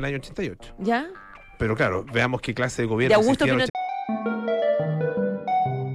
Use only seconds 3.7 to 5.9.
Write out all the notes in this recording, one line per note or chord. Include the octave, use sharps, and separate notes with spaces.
F#5
G5
A3
A#4
E5
D5
D#3
B4
G3
F#5
C3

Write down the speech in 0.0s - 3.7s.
año 88. ¿Ya? Pero claro, veamos qué clase de gobierno De Augusto Pinochet,